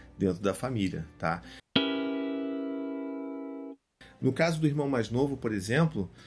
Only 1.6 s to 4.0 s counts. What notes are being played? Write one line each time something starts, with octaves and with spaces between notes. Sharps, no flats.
C#4 E4 G4 A#4 B4